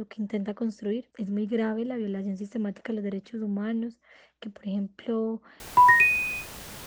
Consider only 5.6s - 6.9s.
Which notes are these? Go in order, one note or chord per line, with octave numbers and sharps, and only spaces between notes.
B5
A#6
D#7